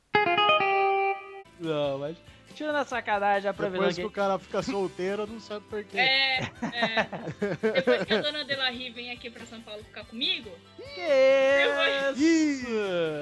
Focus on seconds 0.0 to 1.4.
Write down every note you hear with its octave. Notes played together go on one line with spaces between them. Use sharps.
G#4
F4
G#4
D#5
G4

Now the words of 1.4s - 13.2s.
Não, mas. Tirando a sacanagem, aproveitando Depois que. que o cara fica solteiro, não sabe por quê. É, é. Depois que a dona Delarry vem aqui pra São Paulo ficar comigo, Que isso?